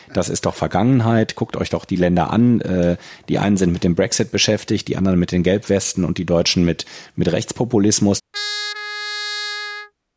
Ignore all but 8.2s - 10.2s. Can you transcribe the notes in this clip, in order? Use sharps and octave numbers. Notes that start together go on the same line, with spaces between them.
G#4
G#4